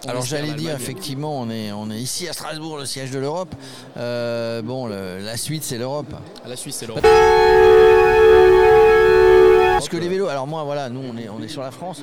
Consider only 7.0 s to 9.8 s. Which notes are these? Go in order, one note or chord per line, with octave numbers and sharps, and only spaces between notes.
F#4 A4 G#5